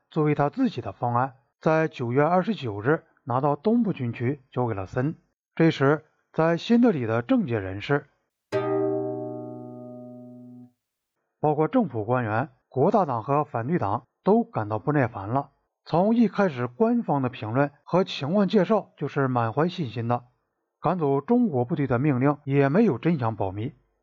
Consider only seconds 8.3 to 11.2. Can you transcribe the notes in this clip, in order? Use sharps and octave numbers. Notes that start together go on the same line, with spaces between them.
B2 D#4 G4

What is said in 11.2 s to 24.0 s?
包括政府官员、国大党和反对党，都感到不耐烦了。从一开始，官方的评论和情况介绍就是满怀信心的。赶走中国部队的命令也没有真相保密。